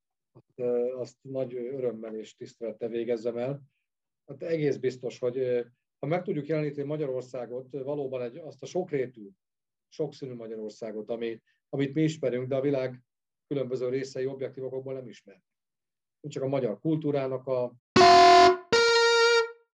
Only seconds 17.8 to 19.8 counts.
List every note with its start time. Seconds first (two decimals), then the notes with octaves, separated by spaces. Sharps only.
17.97 F#4 F5
18.73 A#4